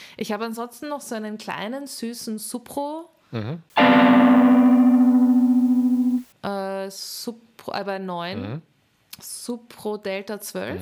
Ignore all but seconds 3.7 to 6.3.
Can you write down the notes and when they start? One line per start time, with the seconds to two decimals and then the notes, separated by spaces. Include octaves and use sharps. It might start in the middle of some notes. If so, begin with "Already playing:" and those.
3.77 B3 C4 B4 D5 F5 A5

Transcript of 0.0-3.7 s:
Ich habe ansonsten noch so einen kleinen, süßen Supro, mhm.